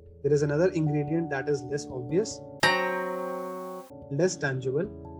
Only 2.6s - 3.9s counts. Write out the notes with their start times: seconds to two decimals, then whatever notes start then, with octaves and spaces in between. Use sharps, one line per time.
2.63 F#3 C4 A#5